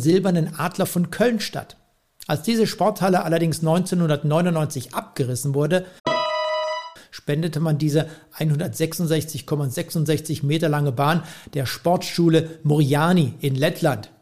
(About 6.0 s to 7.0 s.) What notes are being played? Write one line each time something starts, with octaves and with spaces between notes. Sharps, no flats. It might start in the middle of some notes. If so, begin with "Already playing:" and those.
D#5 E5 B5